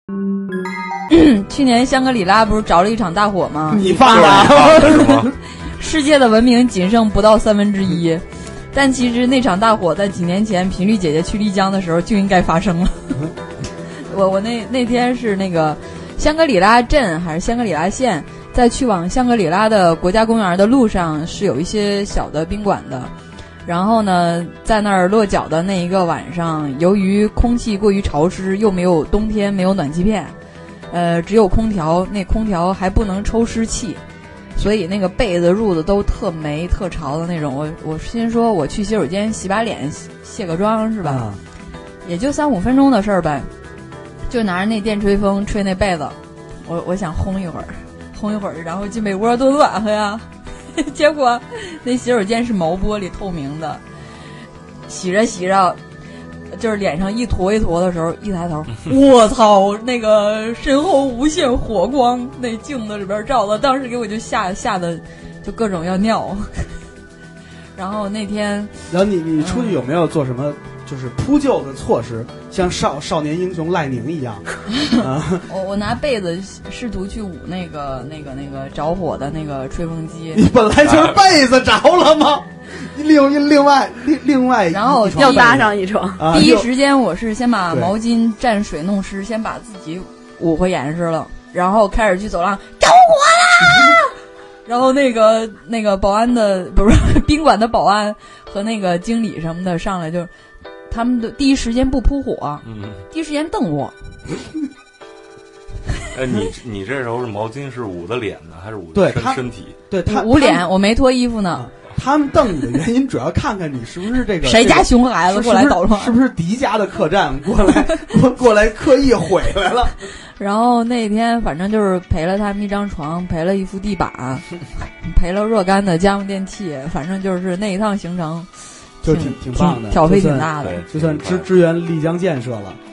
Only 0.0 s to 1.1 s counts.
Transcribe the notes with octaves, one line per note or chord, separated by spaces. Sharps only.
G3
F#3 G#6
A#5 D#6 B6 C7
G5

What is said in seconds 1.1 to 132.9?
去年香格里拉不是着了一场大火吗？你放的啊。是吗？世界的文明仅剩不到三分之一。但其实那场大火在几年前频率姐姐去丽江的时候就应该发生了。我我那那天是那个香格里拉镇还是香格里拉县，在去往香格里拉的国家公园的路上是有一些小的宾馆的。然后呢，在那儿落脚的那一个晚上，由于空气过于潮湿，又没有冬天没有暖气片，呃，只有空调，那空调还不能抽湿气，所以那个被子褥子都特霉特潮的那种。我我心说我去洗手间洗把脸卸个妆是吧？啊也就三五分钟的事儿呗，就拿着那电吹风吹那被子，我我想烘一会儿，烘一会儿，然后进被窝多暖和呀。结果那洗手间是毛玻璃透明的，洗着洗着，就是脸上一坨一坨的时候，一抬头， 我操！那个身后无限火光，那镜子里边照的，当时给我就吓吓得就各种要尿。然后那天，然后你你出去有没有做什么就是扑救的措施，像少少年英雄赖宁一样？啊，我我拿被子试图去捂那个那个那个着火的那个吹风机。你本来就是被子着了吗？另另外另另外，然后要搭上一床。啊第一时间我是先把毛巾蘸水弄湿，先把自己捂回严实了，然后开始去走廊着火啦。然后那个那个保安的不是 宾馆的保安和那个经理什么的上来就，他们的第一时间不扑火，嗯，第一时间瞪我。哎，你你这时候是毛巾是捂的脸呢，还是捂对身身体？对他捂脸，我没脱衣服呢。他们瞪你的原因，主要看看你是不是这个谁家熊孩子过来捣乱？是不是敌家的客栈过来过过来刻意毁来了？然后那天反正就是赔了他们一张床，赔了一副地板，赔了若干的家用电器，反正就是那一趟行程就挺挺棒的，挑费挺大的。对，就算支支援丽江建设了。